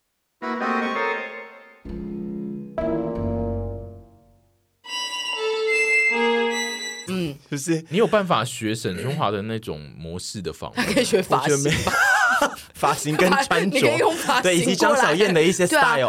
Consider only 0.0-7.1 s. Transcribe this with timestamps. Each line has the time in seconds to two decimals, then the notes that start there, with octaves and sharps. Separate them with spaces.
0.42 A#3 E4 F#4 B4
0.61 A3 A#3 C4 F#4 G4 D#5
0.81 C#6
0.96 A4 A#4 C5 C#5 D#6
1.85 C#2 D3 F3
2.78 A1 A#2 D#3 A3 E4
3.15 F#1
4.87 B5 F7
5.36 A4
5.68 C7 E7
6.09 A#3 G#4
6.52 B6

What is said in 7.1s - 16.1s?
嗯， 就是你有办法学沈春华的那种模式的方法， 可以学发型，发型跟穿着，对，以及张小燕的一些 style。